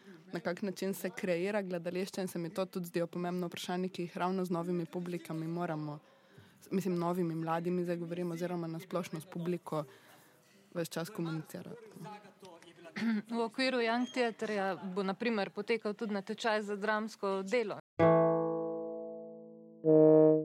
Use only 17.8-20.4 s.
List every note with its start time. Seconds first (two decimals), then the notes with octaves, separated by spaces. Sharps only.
17.99 E3 A3
19.86 D#3